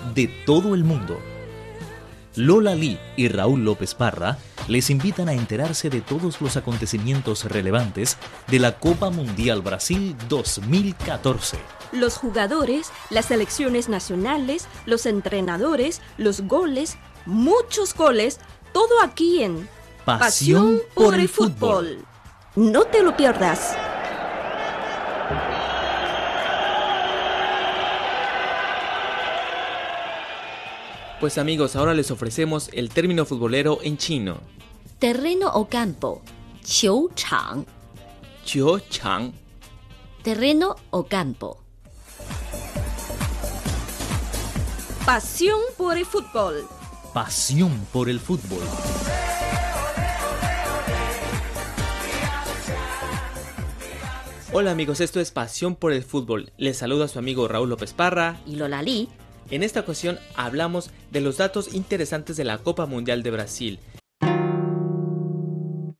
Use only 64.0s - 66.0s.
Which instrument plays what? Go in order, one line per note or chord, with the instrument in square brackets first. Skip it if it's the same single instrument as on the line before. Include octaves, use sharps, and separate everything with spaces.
[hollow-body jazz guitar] D#3 F#3 F4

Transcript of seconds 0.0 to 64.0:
de todo el mundo. Lola Lee y Raúl López Parra les invitan a enterarse de todos los acontecimientos relevantes de la Copa Mundial Brasil 2014. Los jugadores, las selecciones nacionales, los entrenadores, los goles, muchos goles, todo aquí en Pasión por el fútbol. No te lo pierdas. Pues amigos, ahora les ofrecemos el término futbolero en chino. Terreno o campo. 球场 Chiu Chang. Terreno o campo. Pasión por el fútbol. Pasión por el fútbol. Hola amigos, esto es Pasión por el Fútbol. Les saluda su amigo Raúl López Parra. Y Lola Lee. En esta ocasión hablamos de los datos interesantes de la Copa Mundial de Brasil.